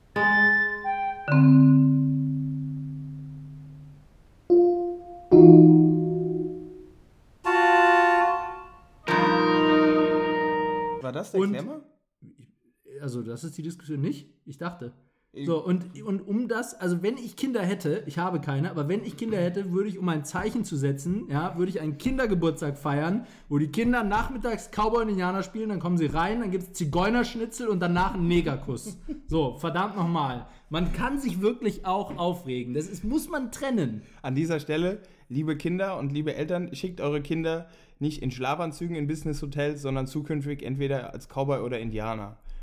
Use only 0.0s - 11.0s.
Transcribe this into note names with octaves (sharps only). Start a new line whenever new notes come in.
G#3 A6
G5
D3 C4
F4
E3 D#4 F4 F#4
F4 F#4 A5
G2 A#2 F3 D#4 A#4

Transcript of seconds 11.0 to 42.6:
war das der und- Klemmer? Also, das ist die Diskussion nicht? Ich dachte. So, und, und um das, also wenn ich Kinder hätte, ich habe keine, aber wenn ich Kinder hätte, würde ich, um ein Zeichen zu setzen, ja, würde ich einen Kindergeburtstag feiern, wo die Kinder nachmittags Cowboy und Indianer spielen, dann kommen sie rein, dann gibt es Zigeunerschnitzel und danach einen Negerkuss. So, verdammt nochmal. Man kann sich wirklich auch aufregen. Das ist, muss man trennen. An dieser Stelle, liebe Kinder und liebe Eltern, schickt eure Kinder nicht in Schlafanzügen in Business-Hotels, sondern zukünftig entweder als Cowboy oder Indianer.